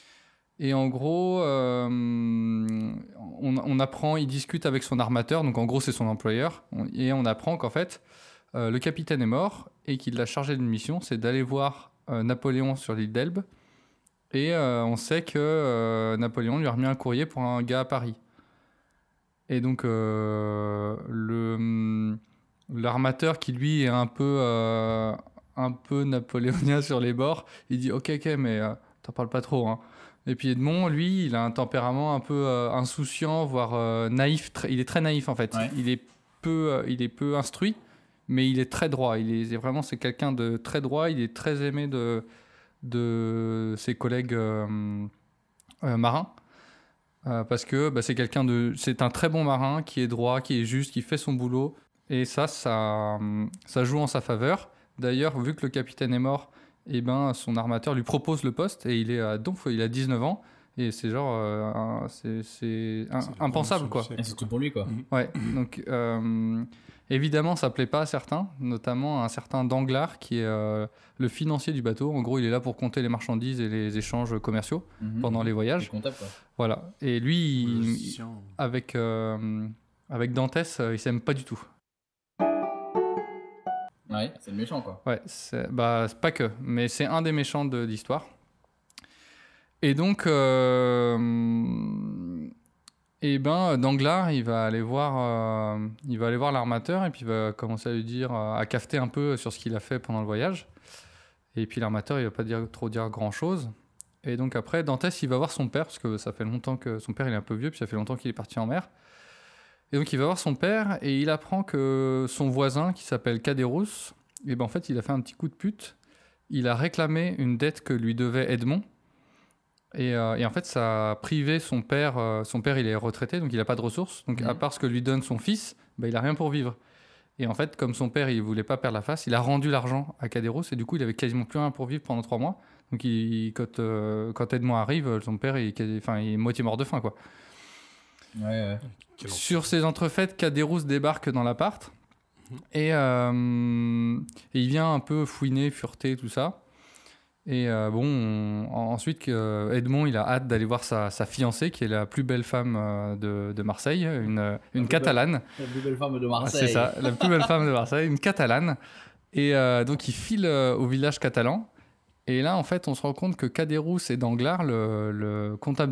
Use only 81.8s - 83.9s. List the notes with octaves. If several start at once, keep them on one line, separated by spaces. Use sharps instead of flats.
D4 E4 G#4 G#5
G4
F#4 A4
G#4
F#5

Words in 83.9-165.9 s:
Ouais, c'est le méchant, quoi. Ouais, c'est bah c'est pas que, mais c'est un des méchants de l'histoire. Et donc, euh, et ben, Danglars, il va aller voir, euh, il va aller voir l'armateur et puis il va commencer à lui dire, euh, à cafeter un peu sur ce qu'il a fait pendant le voyage. Et puis l'armateur, il va pas trop dire grand chose. Et donc après, Dantès, il va voir son père parce que ça fait longtemps que son père il est un peu vieux, puis ça fait longtemps qu'il est parti en mer. Et donc il va voir son père et il apprend que son voisin, qui s'appelle Cadérousse, et ben en fait, il a fait un petit coup de pute. Il a réclamé une dette que lui devait Edmond. Et, euh, et en fait, ça a privé son père. euh, son père, il est retraité, donc il n'a pas de ressources. Donc, Mhm. à part ce que lui donne son fils, ben, il a rien pour vivre. Et en fait, comme son père, il voulait pas perdre la face, il a rendu l'argent à Cadéros et du coup, il avait quasiment plus rien pour vivre pendant trois mois. Donc, il- quand, euh, quand Edmond arrive, son père, il, est quasi- enfin, il est moitié mort de faim, quoi. Ouais, ouais. Sur ces entrefaites, Cadéros débarque dans l'appart et, euh, et il vient un peu fouiner, fureter, tout ça. Et euh, bon, on- en- ensuite, Edmond, il a hâte d'aller voir sa, sa fiancée, qui est la plus belle femme euh, de, de Marseille, une, euh, une catalane. La plus belle femme de Ah, Marseille. c'est ça, la plus belle femme de Marseille, une catalane. Et donc, il file au village catalan. Et là, en fait, on se rend compte que Cadérousse et Danglars, le, le comptable